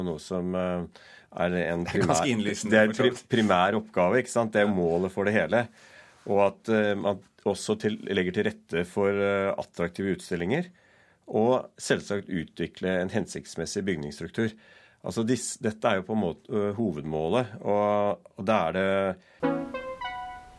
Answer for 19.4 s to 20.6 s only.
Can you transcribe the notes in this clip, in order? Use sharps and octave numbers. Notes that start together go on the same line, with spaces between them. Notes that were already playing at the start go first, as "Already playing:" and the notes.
E3 B3 C#4
C5
F#5 B5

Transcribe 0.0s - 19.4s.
noe som eh, er en primær, det er en primær oppgave. ikke sant? Det er jo målet for det hele. Og at eh, man også til, legger til rette for eh, attraktive utstillinger. Og selvsagt utvikle en hensiktsmessig bygningsstruktur. Altså, dette er jo på en måte hovedmålet. Og, og da er det